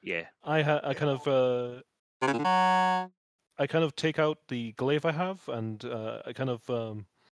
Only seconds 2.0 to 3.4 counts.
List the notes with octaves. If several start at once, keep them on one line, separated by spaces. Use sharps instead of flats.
C3
C#3
A#2
D3
F#3